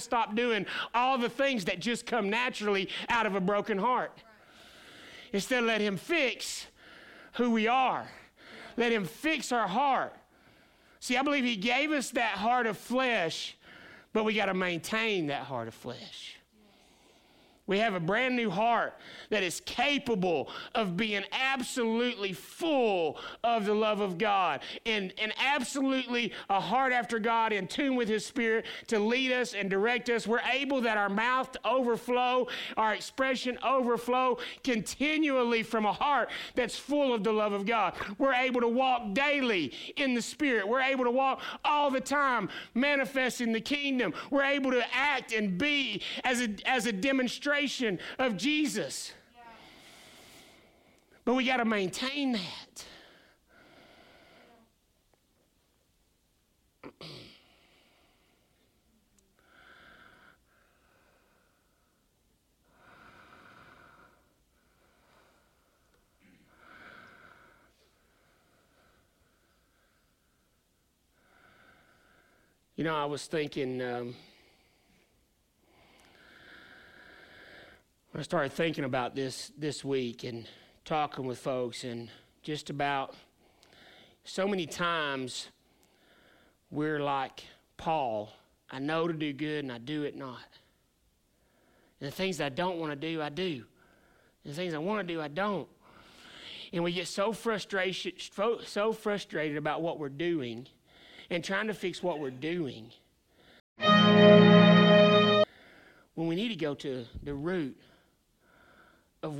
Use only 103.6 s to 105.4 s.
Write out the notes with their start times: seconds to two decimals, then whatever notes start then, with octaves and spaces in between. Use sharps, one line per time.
103.81 A#2 F3 G#3 D#5
104.17 D#5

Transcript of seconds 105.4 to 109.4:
when we need to go to the root of